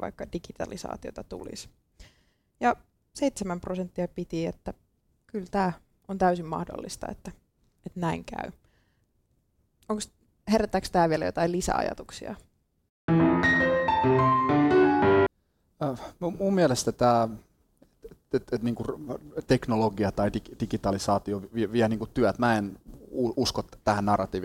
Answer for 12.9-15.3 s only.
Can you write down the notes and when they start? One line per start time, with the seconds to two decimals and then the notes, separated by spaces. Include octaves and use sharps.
13.08 E3
13.20 F2
13.43 A#6
13.60 C5
13.88 A5
14.04 C3
14.19 C6
14.49 D3
14.71 F#4
14.83 G#5
15.02 G2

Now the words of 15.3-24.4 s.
Äh, mun- mielestä tämä et, et, niinku teknologia tai dig, digitalisaatio vie, vie niinku työt. Mä en usko tähän narratiiviin.